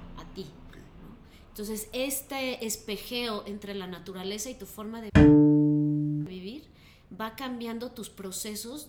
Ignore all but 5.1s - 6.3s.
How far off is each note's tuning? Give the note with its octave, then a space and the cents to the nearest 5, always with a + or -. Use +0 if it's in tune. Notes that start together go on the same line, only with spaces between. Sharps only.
D3 +20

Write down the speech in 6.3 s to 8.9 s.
vivir va cambiando tus procesos